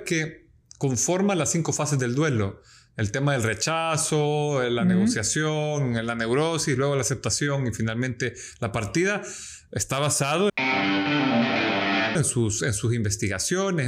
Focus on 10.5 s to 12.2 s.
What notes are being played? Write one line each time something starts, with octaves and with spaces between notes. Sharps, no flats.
C3
G2
G2
D3
C3
A#2
C3
G2
A2
G2
G2
A2